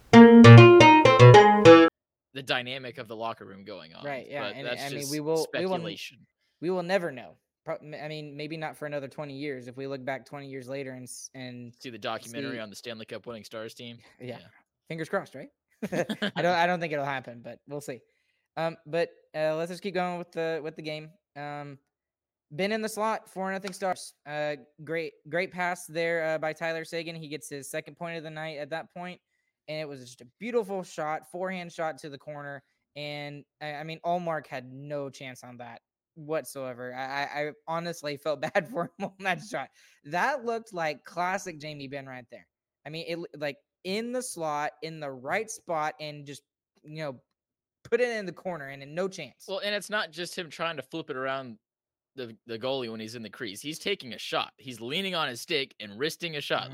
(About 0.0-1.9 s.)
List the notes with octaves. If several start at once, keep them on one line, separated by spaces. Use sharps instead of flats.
A#3
A#2
F4
D#4
C4
B2
G#3
E3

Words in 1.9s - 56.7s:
the dynamic of the locker room going on. Right, yeah, but and, I mean, we will- we will speculation. We will never know. I mean, maybe not for another 20 years. If we look back 20 years later and and see the documentary see- on the Stanley Cup winning Stars team. yeah, fingers crossed, right? I don't I don't think it'll happen, but we'll see. Um, but uh, let's just keep going with the with the game. Um, Benn in the slot for nothing stars. Uh, great great pass there uh, by Tyler Seguin. He gets his second point of the night at that point, and it was just a beautiful shot, forehand shot to the corner. And I, I mean, Ullmark had no chance on that whatsoever. I, I, honestly felt bad for him on that shot. That looked like classic Jamie Benn right there. I mean, it like in the slot, in the right spot, and just you know, put it in the corner and no chance. Well, and it's not just him trying to flip it around the the goalie when he's in the crease. He's taking a shot. He's leaning on his stick and wristing a shot, Mhm.